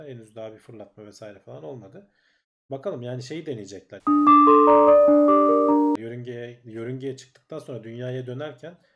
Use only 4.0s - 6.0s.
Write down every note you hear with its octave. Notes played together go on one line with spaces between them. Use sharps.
D4 D#6
D4 D6
A4 C6
D5 A#5
D5 D#6
D4
G4 D6
A#4
D4 A#5